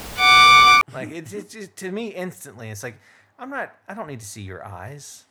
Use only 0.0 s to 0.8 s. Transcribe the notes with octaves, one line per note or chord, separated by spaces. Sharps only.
F#5 D6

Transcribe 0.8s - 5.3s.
Like it's it's just, to me instantly, it's like I'm not. I don't need to see your eyes.